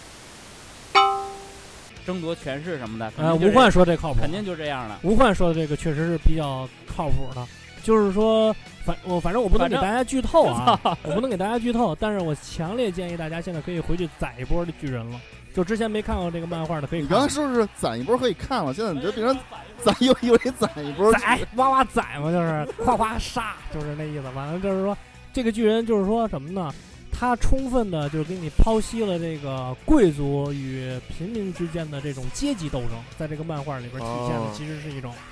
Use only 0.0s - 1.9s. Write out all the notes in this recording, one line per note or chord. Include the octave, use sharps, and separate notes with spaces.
G4 G5 C6 D#6 E6 F#7